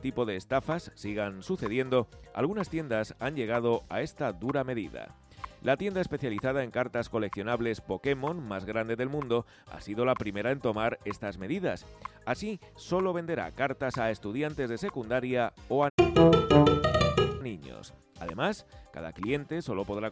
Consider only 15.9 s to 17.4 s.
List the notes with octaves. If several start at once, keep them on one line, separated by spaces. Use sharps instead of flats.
F4
E3 G#4
A4
D3 G#4
A4
D#5
D#5
D5
G#4